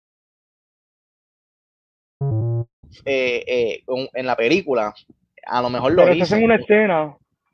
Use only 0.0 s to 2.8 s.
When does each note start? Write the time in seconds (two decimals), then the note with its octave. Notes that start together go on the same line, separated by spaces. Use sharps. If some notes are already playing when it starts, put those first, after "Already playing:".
2.21 C#3
2.31 A2
2.41 A#2